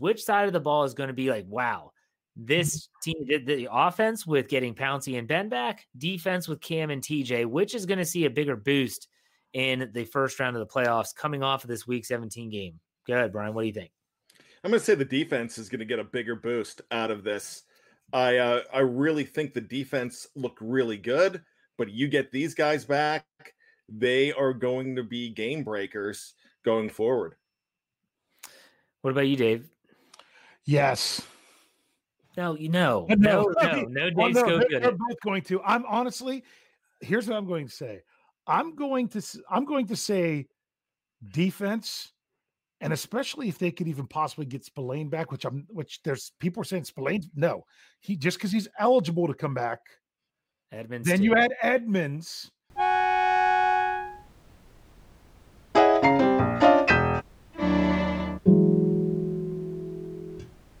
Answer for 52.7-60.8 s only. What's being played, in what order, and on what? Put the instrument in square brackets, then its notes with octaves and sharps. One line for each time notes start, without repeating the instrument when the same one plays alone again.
[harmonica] F#4 G#5
[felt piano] E4 G#4 C#5 D#5 E5 F#5
C#3 F5 A#5 C7
G3 C4
A#1
C#4 D4 F4 D#5 F5
E1 G6 B6 D#7 E7
[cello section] D#2 F#3 D4 E4
[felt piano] E3 F#3 G#3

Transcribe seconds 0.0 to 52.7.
Which side of the ball is going to be like, wow, this team did the offense with getting Pouncey and Ben back, defense with Cam and TJ, which is going to see a bigger boost in the first round of the playoffs coming off of this week 17 game. Go ahead, Brian. What do you think? I'm going to say the defense is going to get a bigger boost out of this. I uh, I really think the defense looked really good, but you get these guys back, they are going to be game breakers going forward. What about you, Dave? Yes. No, you know, But no, no, okay. no, Well, Dave no, Schofield. they're, they're both going to. I'm honestly, here's what I'm going to say. I'm going to I'm going to say defense, and especially if they could even possibly get Spillane back, which I'm which there's people are saying Spillane. No, he just because he's eligible to come back. Edmunds. Then too. you had Edmunds,